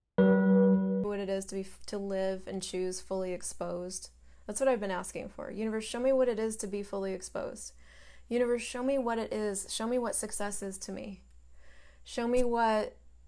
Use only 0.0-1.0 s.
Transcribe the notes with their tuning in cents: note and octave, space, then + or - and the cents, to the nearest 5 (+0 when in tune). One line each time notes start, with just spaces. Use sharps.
G3 -45 B4 -30